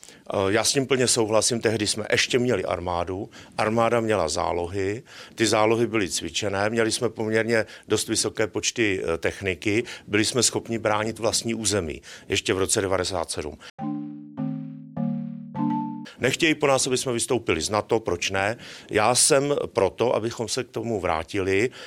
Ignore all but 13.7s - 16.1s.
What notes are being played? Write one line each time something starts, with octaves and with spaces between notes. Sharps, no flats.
D#3 A3 D4 G5
D#3 A3 C4
D#3 G3 A#3
D3 G3 A#3 D4 A5
A5